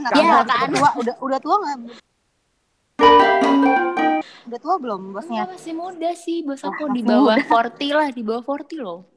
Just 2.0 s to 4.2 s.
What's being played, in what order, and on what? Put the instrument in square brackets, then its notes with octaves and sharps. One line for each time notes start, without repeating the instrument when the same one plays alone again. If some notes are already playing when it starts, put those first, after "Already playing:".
[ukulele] D4 A#4 B5
G4 E5 F5
C#4 D#5 B5
C5 G5
F4
D#4 G5